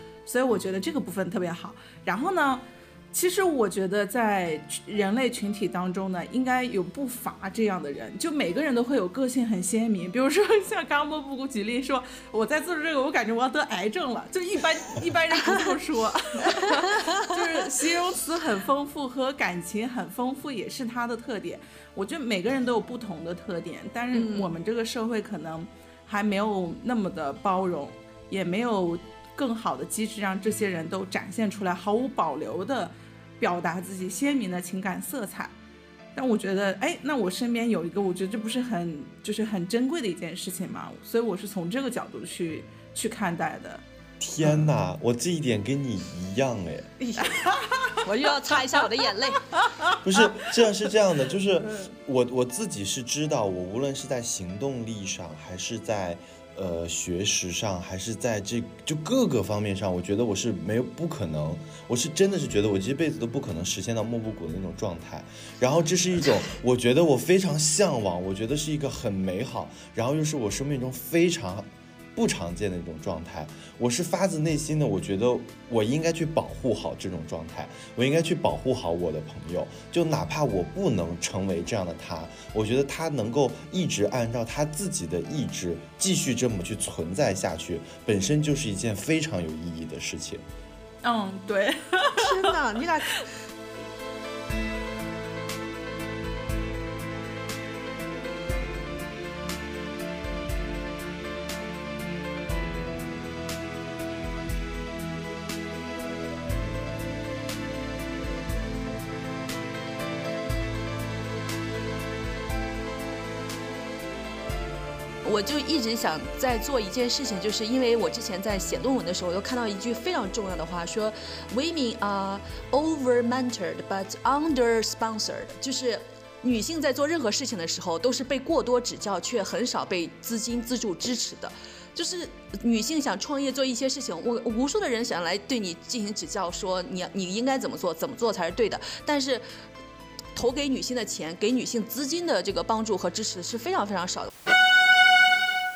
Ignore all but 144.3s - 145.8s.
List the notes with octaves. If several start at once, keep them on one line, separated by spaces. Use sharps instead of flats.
F#5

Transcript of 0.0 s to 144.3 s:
所以我觉得这个部分特别好。然后呢？其实我觉得，在人类群体当中呢，应该有不乏这样的人，就每个人都会有个性很鲜明。比如说像刚刚莫布谷举例说，我在做这个，我感觉我要得癌症了。就一般 一般人不这么说，就是形容词很丰富和感情很丰富也是他的特点。我觉得每个人都有不同的特点，但是我们这个社会可能还没有那么的包容，也没有更好的机制让这些人都展现出来，毫无保留的。表达自己鲜明的情感色彩，但我觉得，哎，那我身边有一个，我觉得这不是很就是很珍贵的一件事情吗？所以我是从这个角度去去看待的。天哪，我这一点跟你一样哎！我又要擦一下我的眼泪。不是，这样是这样的，就是我我自己是知道，我无论是在行动力上，还是在。呃，学识上还是在这就各个方面上，我觉得我是没有不可能，我是真的是觉得我这辈子都不可能实现到莫布谷的那种状态。然后这是一种我觉得我非常向往，我觉得是一个很美好，然后又是我生命中非常不常见的一种状态。我是发自内心的，我觉得我应该去保护好这种状态，我应该去保护好我的朋友，就哪怕我不能成为这样的他，我觉得他能够一直按照他自己的意志继续这么去存在下去，本身就是一件非常有意义的事情。嗯，对，天哪，你俩。我就一直想在做一件事情，就是因为我之前在写论文的时候，我又看到一句非常重要的话，说 “Women are over mentored but under sponsored”，就是 女性在做任何事情的时候，都是被过多指教，却很少被资金资助支持的。就是女性想创业做一些事情，我无数的人想来对你进行指教，说你你应该怎么做，怎么做才是对的，但是。投给女性的钱，给女性资金的这个帮助和支持是非常非常少的。